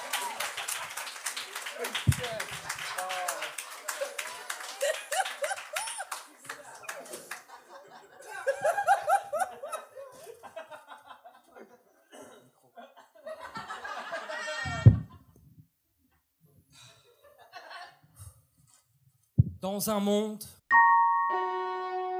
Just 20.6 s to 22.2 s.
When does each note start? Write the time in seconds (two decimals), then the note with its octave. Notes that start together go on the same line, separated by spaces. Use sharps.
20.71 A#5 C#6 A#6
21.31 F#4